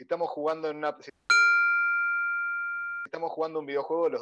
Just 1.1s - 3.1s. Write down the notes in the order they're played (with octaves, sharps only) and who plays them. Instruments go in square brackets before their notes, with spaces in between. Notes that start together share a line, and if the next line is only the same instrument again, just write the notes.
[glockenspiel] F6 D7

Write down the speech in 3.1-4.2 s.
estamos jugando un videojuego, los